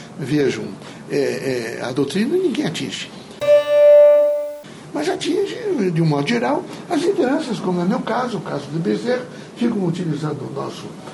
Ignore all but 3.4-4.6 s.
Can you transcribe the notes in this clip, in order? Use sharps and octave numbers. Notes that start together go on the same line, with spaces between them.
D4